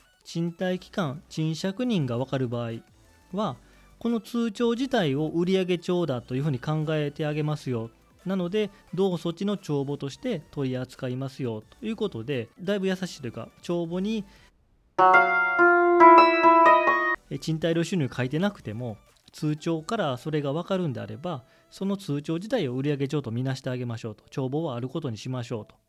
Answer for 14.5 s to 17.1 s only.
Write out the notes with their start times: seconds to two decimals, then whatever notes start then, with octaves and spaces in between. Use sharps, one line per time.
14.98 F#3
15.14 F5
15.59 F4
16.00 E4
16.18 E6
16.43 E4
16.66 D#5
16.87 C#6